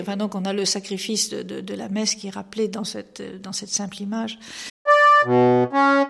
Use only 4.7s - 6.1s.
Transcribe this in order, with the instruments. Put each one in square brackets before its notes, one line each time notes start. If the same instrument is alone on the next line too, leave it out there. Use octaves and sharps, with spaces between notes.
[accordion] D5
B2
C#4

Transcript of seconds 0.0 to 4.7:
Enfin donc on a le sacrifice de, la messe qui est rappelé dans cette simple image.